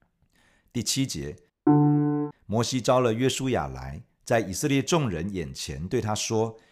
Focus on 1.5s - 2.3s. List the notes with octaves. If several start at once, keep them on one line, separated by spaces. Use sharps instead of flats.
D3